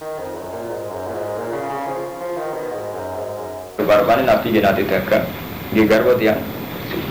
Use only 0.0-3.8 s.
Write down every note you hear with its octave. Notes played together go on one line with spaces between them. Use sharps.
D#3
F2
F#2
A#2
G#2
F#2
A#2
G#2
A#2
C#3
C#3
F3
F3
D#3
B2
G#2
F#2
G#2
F#2